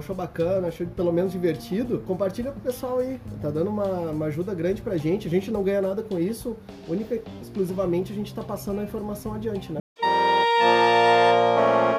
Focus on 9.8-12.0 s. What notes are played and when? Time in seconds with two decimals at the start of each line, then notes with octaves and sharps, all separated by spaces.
10.03 F2 G3 A#4 A#5
10.60 A#2 F3 A#3 A5
11.56 A3 C#4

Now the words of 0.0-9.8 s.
Achou bacana, achou pelo menos divertido? Compartilha com o pessoal aí. Tá dando uma, uma ajuda grande pra gente. A gente não ganha nada com isso. Única e exclusivamente a gente tá passando a informação adiante, né?